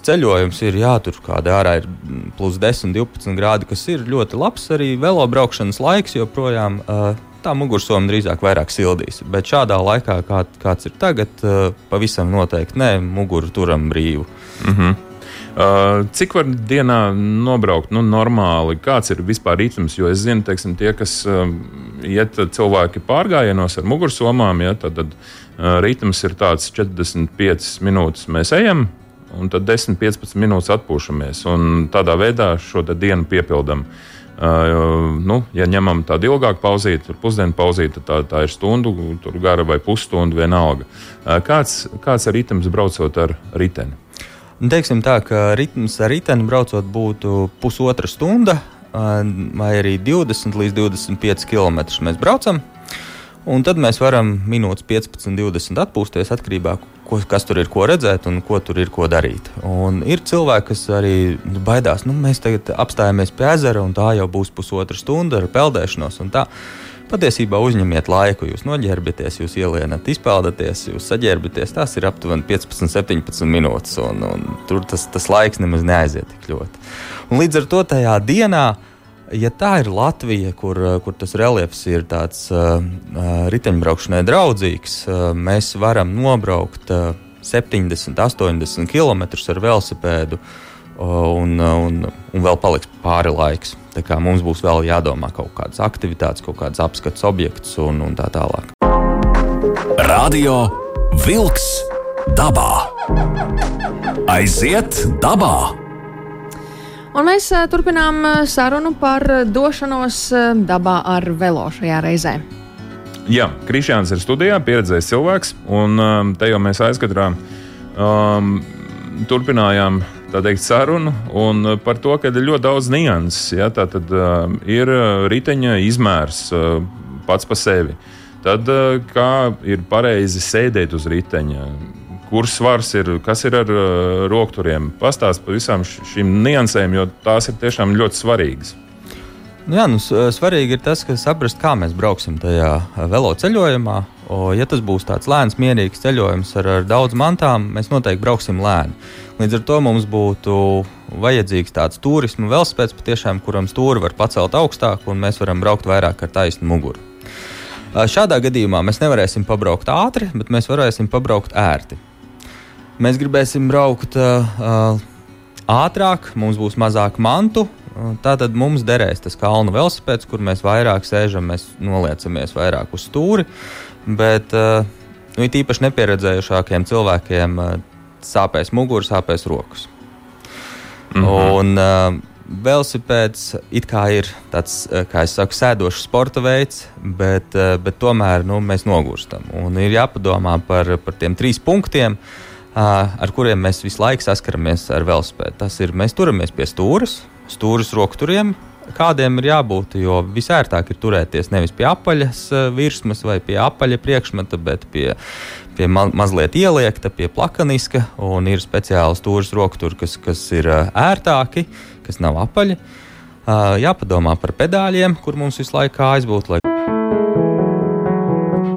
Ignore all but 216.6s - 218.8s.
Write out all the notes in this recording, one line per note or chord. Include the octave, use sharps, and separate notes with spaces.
E4
A3
G#3
E3
F#3
G#3
F#3
E3
F#3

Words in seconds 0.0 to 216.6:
ceļojums ir jātur kādā ārā, ir plus 10, 12 grādi, kas ir ļoti labs, arī velobraukšanas laiks joprojām tā mugursoma drīzāk vairāk sildīs. Bet šādā laikā, kā, kāds ir tagad, pavisam noteikti nē, muguru turam brīvu. Mm -hmm. Cik var dienā nobraukt nu, normāli? Kāds ir vispār ritms? Jo es zinu, teiksim, tie, kas iet cilvēki pārgājienos ar mugursomām, ja, tad, tad ritms ir tāds 45 minūtes mēs ejam, un tad 10-15 minūtes atpūšamies. Tādā veidā šo dienu piepildām. Uh, nu, ja ņemam tādu ilgāku pauzīti, tad pusdienu pauzīti, tā, tā ir stundu, gara vai pusstundu vienalga. Uh, kāds, kāds ir ritms braucot ar riteni? Nu, teiksim tā, ka ritms ar riteni braucot būtu pusotra stunda, uh, vai arī 20 līdz 25 km mēs braucam. Un tad mēs varam minūtes 15, 20 atpūsties atkarībā no ko, kas tur ir ko redzēt un ko tur ir ko darīt. Un ir cilvēki, kas arī baidās, nu, mēs tagad apstājamies pie ezera, un tā jau būs pusotra stunda ar peldēšanos. Patiesībā uzņemiet laiku, jūs noģērbieties, jūs ielienat, izpeldaties, jūs saģērbieties. Tas ir aptuveni 15, 17 minūtes, un, un tur tas, tas laiks nemaz neaiziet tik ļoti. Un līdz ar to tajā dienā uh, ja tā ir Latvija, kur, kur tas reliefs ir tāds uh, riteņbraukšanai draudzīgs, uh, mēs varam nobraukt uh, 70, 80 km ar velosipēdu, un, un, un vēl paliks pāri laiks. Tā kā mums būs vēl jādomā kaut kādas aktivitātes, kaut kādas apskates objekts un, un tā tālāk. Radio Wolks dabā. Aiziet dabā! Un mēs uh, turpinām sarunu par došanos dabā ar velo šajā reizē. Jā, Krišjāns ir studijā, pieredzējis cilvēks, un te jau mēs aizkadrā um, turpinājām teikt, sarunu par to, ka ir ļoti daudz nianses. Ja, tā tad uh, ir riteņa izmērs uh, pats par sevi. Tad uh, kā ir pareizi sēdēt uz riteņa, kur svars ir, kas ir ar uh, rokturiem. Pastāst par visām šīm niansēm, jo tās ir tiešām ļoti svarīgas. Nu jā, nu, svarīgi ir tas, ka saprast, kā mēs brauksim tajā uh, velo ceļojumā. O, ja tas būs tāds lēns, mierīgs ceļojums ar, ar daudz mantām, mēs noteikti brauksim lēni. Līdz ar to mums būtu vajadzīgs tāds turismu velospēks, kuram stūri var pacelt augstāk, un mēs varam braukt vairāk ar taisnu muguru. Uh, šādā gadījumā mēs nevarēsim pabraukt ātri, bet mēs varēsim pabraukt ērti. Mēs gribēsim braukt uh, ātrāk, mums būs mazāk mantu. Tātad mums derēs tas kalnu velosipēds, kur mēs vairāk sēžam, mēs noliecamies vairāk uz stūri. Bet uh, nu, it īpaši nepieredzējušākiem cilvēkiem uh, sāpēs muguras, sāpēs rokas. Mm -hmm. Un uh, velosipēds it kā ir tāds, kā es saku, sēdošs sporta veids, bet, uh, bet tomēr nu, mēs nogurstam. Un ir jāpadomā par, par tiem trīs punktiem. Uh, ar kuriem mēs visu laiku saskaramies ar velospēdu. Tas ir, mēs turamies pie stūres, stūres rokturiem. Kādiem ir jābūt, jo visērtāk ir turēties nevis pie apaļas virsmas vai pie apaļa priekšmeta, bet pie, pie ma mazliet ieliekta, pie plakaniska. Un ir speciāli stūres rokturi, kas, kas ir ērtāki, kas nav apaļi. Uh, Jāpadomā par pedāļiem, kur mums visu laiku kājas būtu, lai